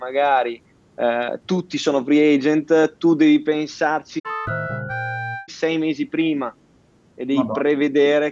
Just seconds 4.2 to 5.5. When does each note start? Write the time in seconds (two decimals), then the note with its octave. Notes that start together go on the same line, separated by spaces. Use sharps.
4.25 A4 C6 D#6
4.47 A2 D#3 C5 E5 F6 F#6
4.69 A#2 C#3 G3
4.90 A#2 G5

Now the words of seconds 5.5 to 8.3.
sei mesi prima e devi Vabbè. prevedere